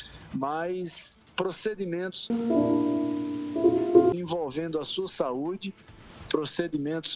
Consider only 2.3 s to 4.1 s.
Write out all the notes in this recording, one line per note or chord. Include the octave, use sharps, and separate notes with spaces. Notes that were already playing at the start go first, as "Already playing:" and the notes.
Already playing: A#3
E4
D4
E4
F4
F4